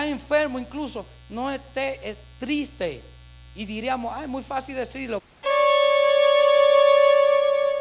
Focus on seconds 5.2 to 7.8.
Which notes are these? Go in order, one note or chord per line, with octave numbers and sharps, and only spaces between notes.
C#5 D5